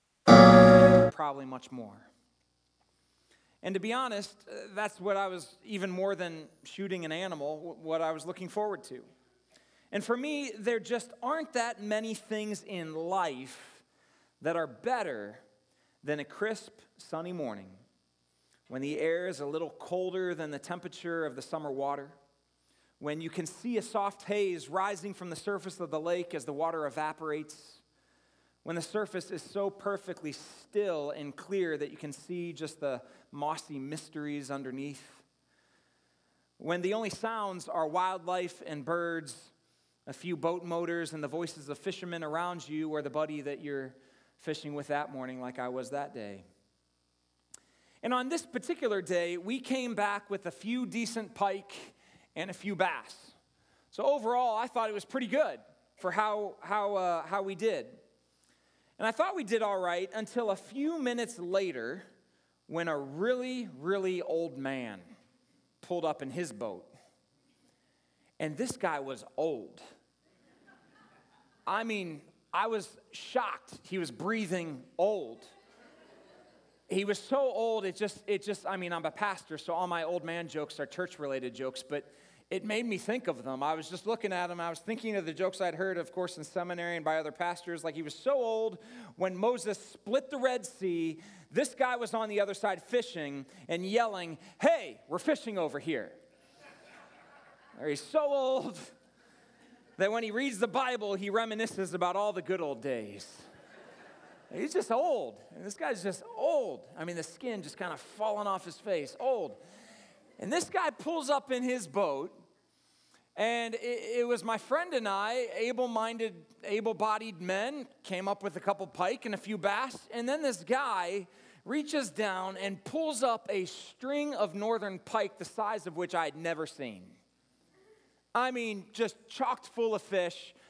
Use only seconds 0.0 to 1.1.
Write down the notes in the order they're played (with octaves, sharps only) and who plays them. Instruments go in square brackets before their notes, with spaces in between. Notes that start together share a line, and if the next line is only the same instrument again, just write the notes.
[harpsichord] B1 A#2 [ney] C#5